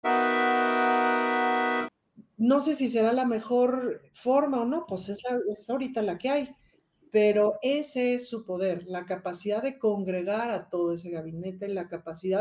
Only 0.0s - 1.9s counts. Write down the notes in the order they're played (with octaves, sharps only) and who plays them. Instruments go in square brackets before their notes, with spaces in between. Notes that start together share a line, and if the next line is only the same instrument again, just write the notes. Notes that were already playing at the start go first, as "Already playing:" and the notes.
[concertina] B3 D#4 F#4 A#4 E5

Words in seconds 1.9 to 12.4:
No sé si será la mejor forma o no, pues es, es ahorita la que hay, pero ese es su poder, la capacidad de congregar a todo ese gabinete, la capacidad